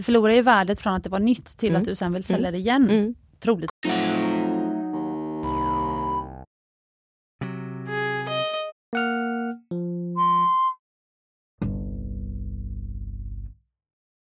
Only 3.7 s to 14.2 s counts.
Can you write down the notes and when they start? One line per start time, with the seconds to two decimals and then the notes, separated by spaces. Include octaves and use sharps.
3.85 F2 F#3 A3 D#4 F#5
4.93 D#2
5.43 C2 B5
7.41 C3 F#3
7.88 G#4
8.29 D#5
8.93 A#3 F#5 F6
9.71 F3
10.16 C6
11.62 G1 C2